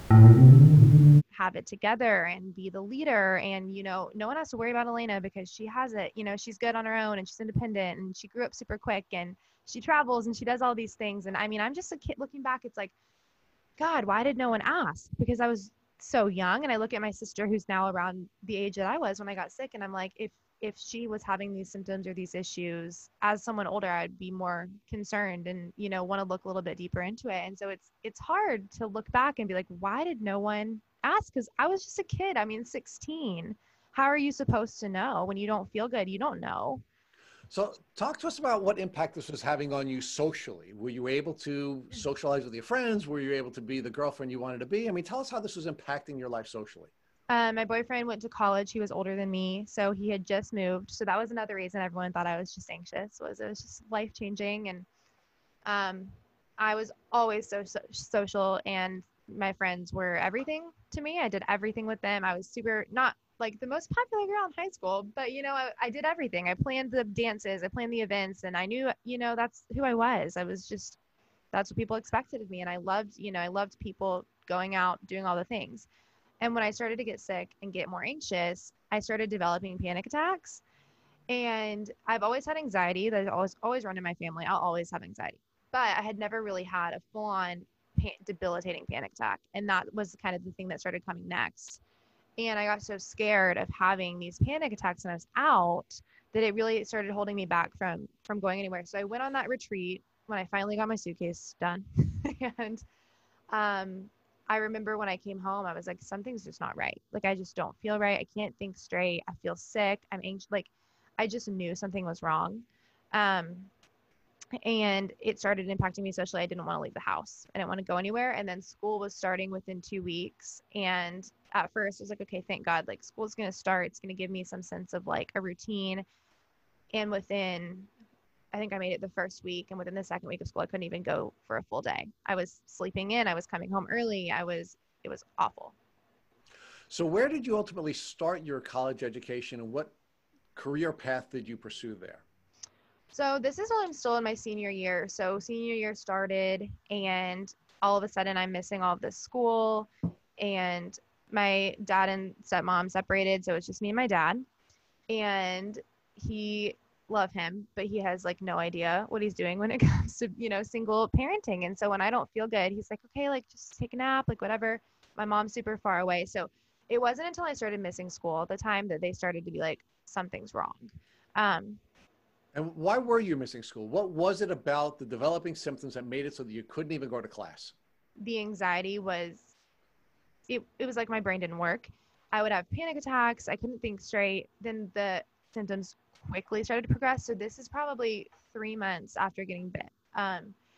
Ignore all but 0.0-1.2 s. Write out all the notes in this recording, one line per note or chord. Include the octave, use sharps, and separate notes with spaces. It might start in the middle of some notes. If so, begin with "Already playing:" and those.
A2
A#2
C3
D3
D#3
A#2
D#3
D3